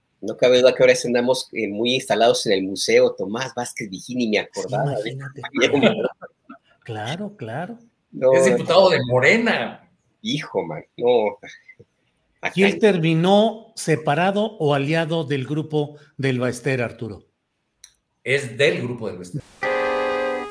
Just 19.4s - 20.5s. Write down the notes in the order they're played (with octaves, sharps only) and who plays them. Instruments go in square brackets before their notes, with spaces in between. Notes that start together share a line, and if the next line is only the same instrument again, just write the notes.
[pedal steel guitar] B3 D4 G4 [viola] G#4 [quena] C5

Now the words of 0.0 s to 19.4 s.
No cabe duda que ahora andamos eh, muy instalados en el museo Tomás Vázquez Vigil y me acordaba. claro, claro. es diputado de Morena. Hijo, man, no. ¿Quién terminó separado o aliado del grupo del Baester, Arturo? Es del grupo del Baester.